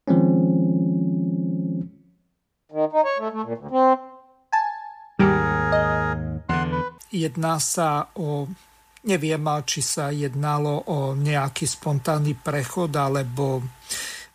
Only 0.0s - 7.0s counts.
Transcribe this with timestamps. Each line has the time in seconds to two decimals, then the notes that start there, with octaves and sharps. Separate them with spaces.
0.08 D#3 F3 G#3 C4 C#4
2.72 D#3
2.93 D#4
3.05 C#5
3.18 A3
3.32 A3
3.43 A#2
3.58 D2
3.71 C4
4.52 G#5 A5
5.19 D#2 G#2 G3 G4 G#4 A#4
5.72 D#5
6.49 E2 D3 F#5 C6
6.72 B4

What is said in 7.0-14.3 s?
Jedná sa o Neviem, či sa jednalo o nejaký spontánny prechod, alebo